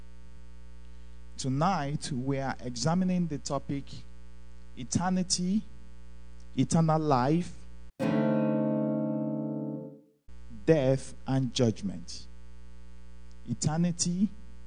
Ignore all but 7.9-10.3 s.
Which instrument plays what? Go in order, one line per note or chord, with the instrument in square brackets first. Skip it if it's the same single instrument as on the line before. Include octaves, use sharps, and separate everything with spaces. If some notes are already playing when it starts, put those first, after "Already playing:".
[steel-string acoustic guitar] D3 E3 A3 C4 C#4 D#4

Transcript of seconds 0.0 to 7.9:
Tonight, we are examining the topic eternity, eternal life,